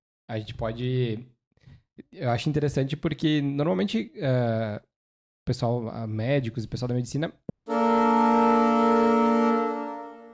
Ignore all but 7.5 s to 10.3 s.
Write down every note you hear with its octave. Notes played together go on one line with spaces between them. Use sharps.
A#3 D4 A4 A#4